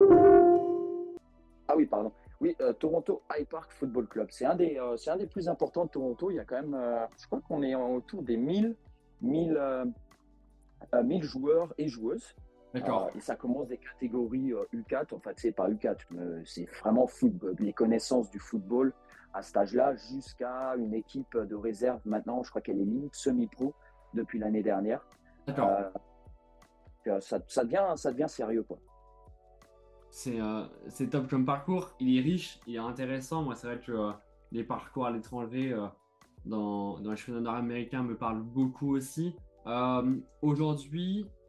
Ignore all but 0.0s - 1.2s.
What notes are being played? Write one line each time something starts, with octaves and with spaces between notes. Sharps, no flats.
G4
F4